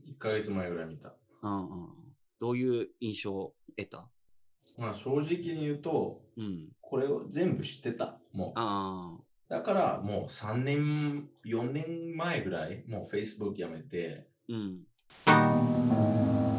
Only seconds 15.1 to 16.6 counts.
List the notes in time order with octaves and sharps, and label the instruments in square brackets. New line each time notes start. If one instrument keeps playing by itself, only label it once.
[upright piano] A#2 [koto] D#3 G3 B3 D#4 F#4
[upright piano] B2
B2
A2
G#2
F2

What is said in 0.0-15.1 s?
1ヶ月前ぐらい見た。うんうん。どういう印象を得た？まあ正直に言うと、うん。これを全部知ってた。もう。ああ。だからもう3年、4年前ぐらい、もう Facebook やめて、うん。